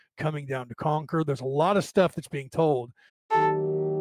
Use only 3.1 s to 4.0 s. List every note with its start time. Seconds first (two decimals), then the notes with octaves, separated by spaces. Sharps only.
3.31 D#3 F#3 A#3 D#4 G4 A4